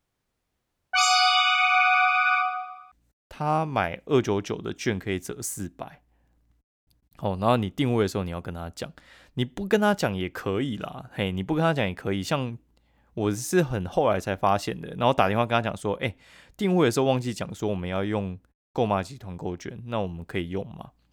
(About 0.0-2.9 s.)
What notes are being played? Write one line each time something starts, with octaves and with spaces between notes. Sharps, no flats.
F#5 D6 D#6